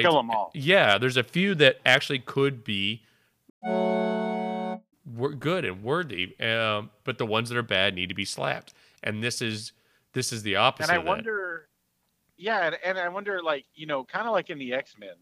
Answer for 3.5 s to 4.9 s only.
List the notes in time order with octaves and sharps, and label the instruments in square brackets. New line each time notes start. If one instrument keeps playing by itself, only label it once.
[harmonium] F#3 A3 F#5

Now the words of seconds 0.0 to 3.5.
kill 'em all. Yeah, there's a few that actually could be